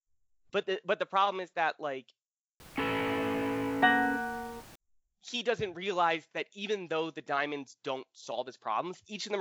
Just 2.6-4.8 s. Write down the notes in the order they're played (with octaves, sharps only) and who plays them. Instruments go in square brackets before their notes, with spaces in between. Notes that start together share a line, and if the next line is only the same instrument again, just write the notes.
[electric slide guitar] C#4 A4 B4
[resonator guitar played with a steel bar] A#3 F#5